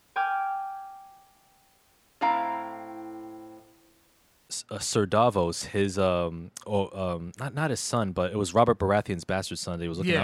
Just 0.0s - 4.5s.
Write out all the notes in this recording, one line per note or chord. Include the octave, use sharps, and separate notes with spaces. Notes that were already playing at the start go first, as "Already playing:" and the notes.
G5 G#5 D6 F6
A2 C4 E4 F5 A#5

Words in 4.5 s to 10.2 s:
uh, Sir Davos, his um oh um not not his son, but it was Robert Baratheon's bastard son that he was looking Yeah.